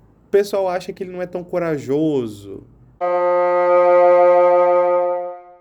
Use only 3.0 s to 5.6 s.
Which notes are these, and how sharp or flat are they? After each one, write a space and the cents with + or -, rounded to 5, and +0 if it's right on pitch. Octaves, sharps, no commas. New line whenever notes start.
F3 +25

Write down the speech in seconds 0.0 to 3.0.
o pessoal acha que ele não é tão corajoso